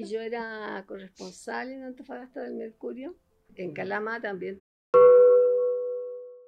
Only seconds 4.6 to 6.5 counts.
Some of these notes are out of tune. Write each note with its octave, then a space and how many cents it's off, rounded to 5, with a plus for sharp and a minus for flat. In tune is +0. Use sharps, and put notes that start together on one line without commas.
G4 +35 B4 +0 C#6 -5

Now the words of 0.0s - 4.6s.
yo era corresponsal en Antofagasta del Mercurio. En Calama también